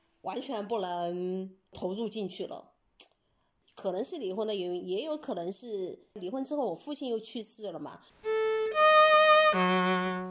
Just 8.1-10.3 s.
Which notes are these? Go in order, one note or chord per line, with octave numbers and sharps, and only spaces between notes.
A4
D#5
F#3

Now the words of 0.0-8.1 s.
完全不能投入进去了。可能是离婚的原因，也有可能是离婚之后我父亲又去世了嘛。